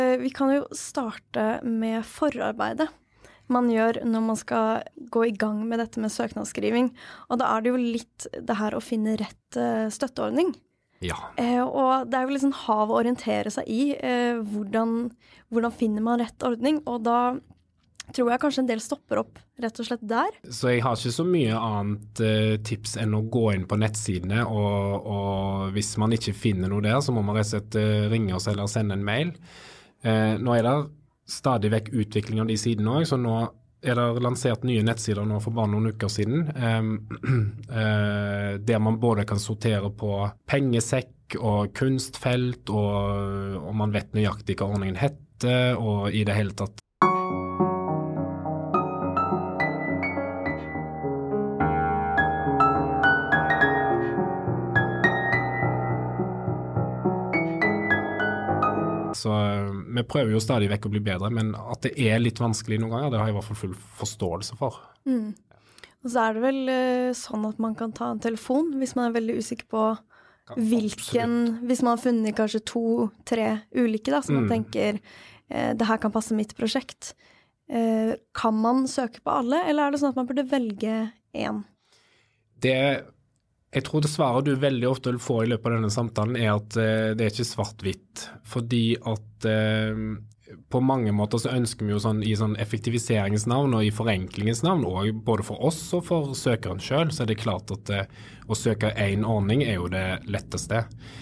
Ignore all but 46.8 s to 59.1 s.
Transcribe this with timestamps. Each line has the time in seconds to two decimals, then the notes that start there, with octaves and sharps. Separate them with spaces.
47.02 F#3 C#6
47.30 F#2
47.60 F#3
47.88 D#3
48.17 F#2
48.45 D#3
48.73 F#3 D#6
49.02 F#2
49.17 E6
49.31 F#3
49.59 D#3 B6
49.88 F#2
50.03 C#7
50.17 C#4
50.45 D#2 B6
50.75 D#2
51.03 C#3
51.31 G#3
51.60 D#2
51.89 G#3
52.17 D#2 G#6
52.46 C#3
52.60 E6
52.75 D#2
53.03 D#2 F#6
53.32 D#2 G#6
53.50 A#6
53.61 C#3 G#6
53.90 A#2
54.18 F#3
54.47 B1
54.76 B1 G#6
55.04 F#3 A#6
55.33 B1 B6
55.62 B1
55.90 B1
56.18 F#3
56.47 B1
56.76 B1
57.05 F#3
57.33 E3 C#7
57.62 G#2 B6
57.90 G#1 G#6
58.19 G#2 F#6
58.48 G#1
58.62 D#6
58.76 E3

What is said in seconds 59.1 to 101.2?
Så eh, vi prøver jo stadig vekk å bli bedre, men at det er litt vanskelig noen ganger, det har jeg i hvert fall full forståelse for. Mm. Og så er det vel uh, sånn at man kan ta en telefon hvis man er veldig usikker på hvilken Absolutt. Hvis man har funnet kanskje to-tre ulike, da, man mm. tenker uh, det her kan passe mitt prosjekt. Uh, kan man søke på alle, eller er det sånn at man burde velge én? Det jeg tror det svaret du veldig ofte vil få i løpet av denne samtalen, er at uh, det er ikke svart-hvitt. Fordi at på mange måter så ønsker vi jo sånn i sånn effektiviseringsnavn og i forenklingens navn, og både for oss og for søkeren sjøl, så er det klart at det, å søke én ordning er jo det letteste.